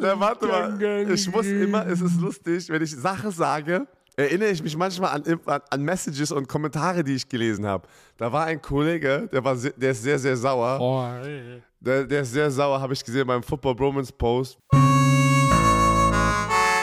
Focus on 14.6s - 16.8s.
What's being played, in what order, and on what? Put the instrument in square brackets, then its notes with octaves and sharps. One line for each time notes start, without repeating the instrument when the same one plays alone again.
[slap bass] C#3 C4 [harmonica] C#5
[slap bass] A1
[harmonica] G#3
F#3 A4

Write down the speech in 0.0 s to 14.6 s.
Na, warte mal, ich muss immer, es ist lustig, wenn ich Sachen sage, erinnere ich mich manchmal an, an, an Messages und Kommentare, die ich gelesen habe. Da war ein Kollege, der, war, der ist sehr, sehr sauer. Oh, ey. Der, der ist sehr sauer, habe ich gesehen beim Football Bromance Post.